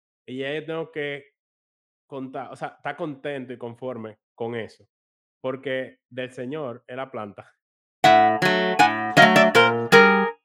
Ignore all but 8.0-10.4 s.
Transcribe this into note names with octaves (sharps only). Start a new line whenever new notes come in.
A2 E5 F#5
F#3 A3
A2 F#5 G#5
F#3 D#5 F5
A3
D5 E5
A#2 A#4 C5
G3 G#4 A#4